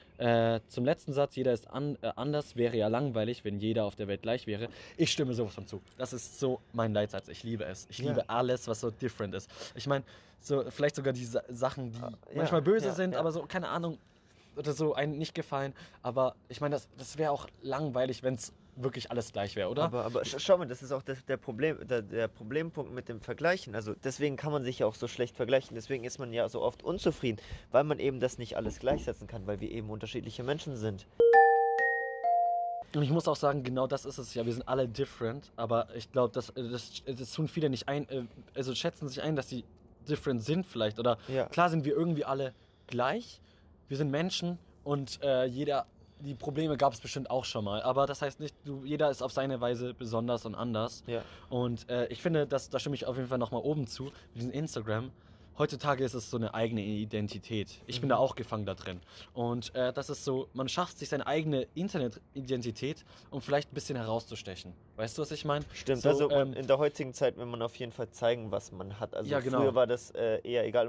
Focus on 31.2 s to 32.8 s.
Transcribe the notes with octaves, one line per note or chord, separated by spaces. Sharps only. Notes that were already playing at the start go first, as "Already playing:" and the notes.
Already playing: A#4
G5 A6
G5
C5 A#6
C5
F5
F5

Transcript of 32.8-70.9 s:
Und ich muss auch sagen, genau das ist es ja. Wir sind alle different, aber ich glaube, das, das, das tun viele nicht ein, äh, also schätzen sich ein, dass sie different sind vielleicht. Oder Ja. klar sind wir irgendwie alle gleich. Wir sind Menschen und äh, jeder, die Probleme gab es bestimmt auch schon mal. Aber das heißt nicht, du, jeder ist auf seine Weise besonders und anders. Ja. Und äh, ich finde, das, da stimme ich auf jeden Fall nochmal oben zu, mit diesem Instagram. Heutzutage ist es so eine eigene Identität. Ich bin Mhm. da auch gefangen da drin. Und äh, das ist so, man schafft sich seine eigene Internet-Identität, um vielleicht ein bisschen herauszustechen. Weißt du, was ich meine? Stimmt, So, also ähm, in der heutigen Zeit will man auf jeden Fall zeigen, was man hat. Also Ja, genau. früher war das äh, eher egal.